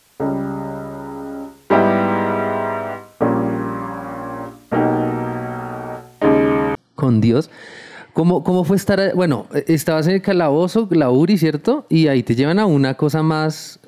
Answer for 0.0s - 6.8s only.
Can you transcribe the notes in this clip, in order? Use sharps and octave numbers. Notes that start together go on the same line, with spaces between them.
C#2 C#3 G3
G#2 G3 B3 E4 G4
A#1 A#2 G3 A#3 C#4
B1 B2 A#3 D#4 G4
D#2 C#3 G#3 D#4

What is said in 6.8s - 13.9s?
con Dios. ¿Cómo, ¿Cómo fue estar? a- Bueno, eh, estabas en el calabozo, la URI, ¿cierto? Y ahí te llevan a una cosa más.